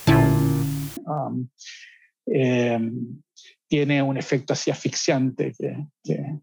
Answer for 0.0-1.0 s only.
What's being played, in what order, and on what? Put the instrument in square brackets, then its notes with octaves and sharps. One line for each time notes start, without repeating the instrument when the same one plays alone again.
[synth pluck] A1 E4 A5 [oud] A#2 [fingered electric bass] D3 C#4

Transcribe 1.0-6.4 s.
Um, em, tiene un efecto así asfixiante que,